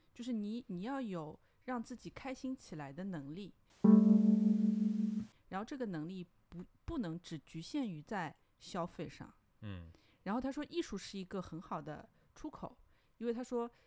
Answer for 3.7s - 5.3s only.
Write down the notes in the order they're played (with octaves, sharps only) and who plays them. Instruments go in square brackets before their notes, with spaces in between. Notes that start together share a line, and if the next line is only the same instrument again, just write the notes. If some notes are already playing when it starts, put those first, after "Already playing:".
[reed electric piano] G3 A3